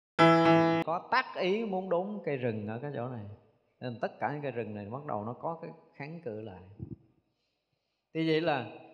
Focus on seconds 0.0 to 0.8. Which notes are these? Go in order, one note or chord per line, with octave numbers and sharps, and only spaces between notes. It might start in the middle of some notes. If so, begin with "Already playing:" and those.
E3 E4
E3